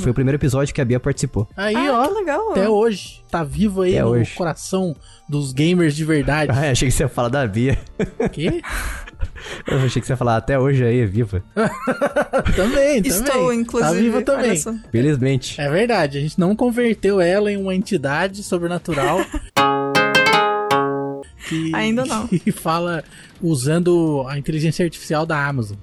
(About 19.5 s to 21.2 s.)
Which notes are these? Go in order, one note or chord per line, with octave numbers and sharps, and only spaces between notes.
C#3 G#4
G#3 C5
C5
A4
G#3 G#4
C#3